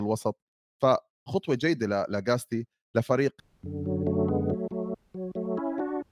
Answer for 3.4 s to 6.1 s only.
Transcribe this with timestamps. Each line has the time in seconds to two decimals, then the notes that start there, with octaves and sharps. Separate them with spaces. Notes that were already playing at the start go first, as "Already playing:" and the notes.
3.63 F#2 D3
3.86 F#3
4.07 F#3 A3
4.28 G#3 B3
4.50 F#3 A3
4.71 F#3 A3
5.14 F#3
5.35 F#3 A3
5.57 C#4 E4
5.78 D4 F#4